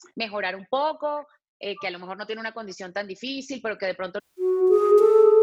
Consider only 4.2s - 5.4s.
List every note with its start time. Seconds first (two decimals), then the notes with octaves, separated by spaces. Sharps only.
4.39 F#4
4.69 G#4
4.99 A4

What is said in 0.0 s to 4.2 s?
mejorar un poco, eh, que a lo mejor no tiene una condición tan difícil, pero que de pronto